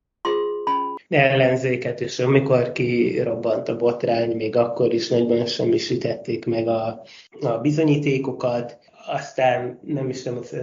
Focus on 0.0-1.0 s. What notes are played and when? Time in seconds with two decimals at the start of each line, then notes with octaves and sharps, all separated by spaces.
0.25 F4 G#4 C5 C6
0.67 C#4 B5